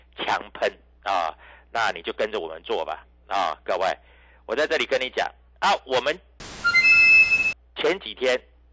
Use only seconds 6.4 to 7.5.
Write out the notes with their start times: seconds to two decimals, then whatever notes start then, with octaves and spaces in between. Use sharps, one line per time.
6.65 F6
6.74 C7
6.83 E7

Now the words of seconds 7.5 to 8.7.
前几天